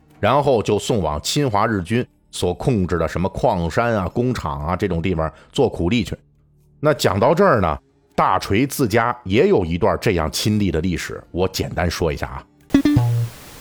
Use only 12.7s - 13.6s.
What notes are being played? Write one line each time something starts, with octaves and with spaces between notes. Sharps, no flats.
C#4
D4
A#2